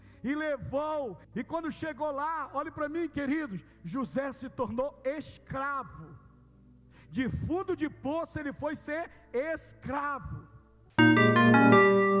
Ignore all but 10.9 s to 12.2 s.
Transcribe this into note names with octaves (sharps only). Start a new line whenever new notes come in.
A#2 D#4
G#3 G4
A#3 F4
G#3
C#4
G3
G3 G4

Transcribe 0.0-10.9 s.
e levou. E quando chegou lá, olhe para mim, queridos, José se tornou escravo. De fundo de poço ele foi ser escravo.